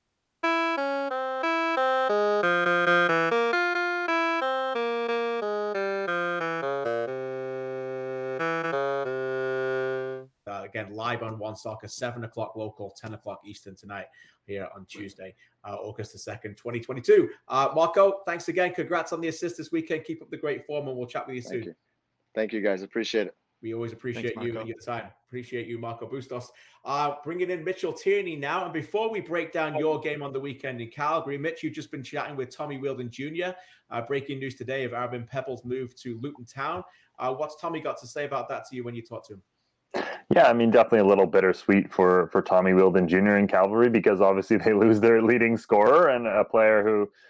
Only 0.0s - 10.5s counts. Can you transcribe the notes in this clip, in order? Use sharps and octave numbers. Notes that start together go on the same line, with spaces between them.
E4
C#4
C4
E4
C4
G#3
F3
F3
F3
E3
A#3
F4
F4
E4
C4
A#3
A#3
G#3
G3
F3
E3
C#3
A#2
C3
E3
E3
C#3
C3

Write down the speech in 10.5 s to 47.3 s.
Uh, again, live on One Soccer, 7 o'clock local, 10 o'clock Eastern tonight here on Tuesday, uh, August the 2nd, 2022. Uh, Marco, thanks again. Congrats on the assist this weekend. Keep up the great form, and we'll chat with you Thank soon. You. Thank you, guys. Appreciate it. We always appreciate Thanks, you and your time. Appreciate you, Marco Bustos. Uh, bringing in Mitchell Tierney now. And before we break down your game on the weekend in Calgary, Mitch, you've just been chatting with Tommy Wheeldon Jr. Uh, breaking news today of Aribim Pepple's move to Luton Town. Uh, what's Tommy got to say about that to you when you talk to him? Yeah, I mean, definitely a little bittersweet for for Tommy Wheeldon Jr. in Calgary because obviously they lose their leading scorer and a player who,